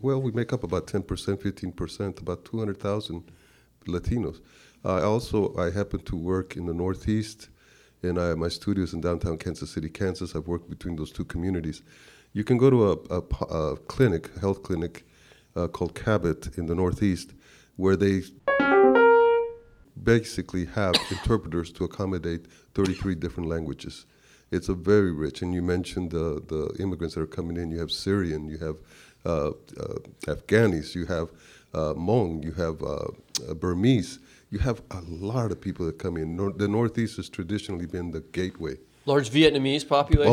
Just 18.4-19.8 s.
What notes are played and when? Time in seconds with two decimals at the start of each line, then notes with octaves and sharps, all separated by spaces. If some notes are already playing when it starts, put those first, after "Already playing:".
18.48 C#5
18.60 C#4
18.71 G4
18.83 C4
18.95 A#4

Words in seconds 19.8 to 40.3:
basically have interpreters to accommodate 33 different languages. It's a very rich, and you mentioned the, the immigrants that are coming in. You have Syrian, you have uh, uh, Afghanis, you have uh, Hmong, you have uh, uh, Burmese. You have a lot of people that come in. Nor- the Northeast has traditionally been the gateway. Large Vietnamese population.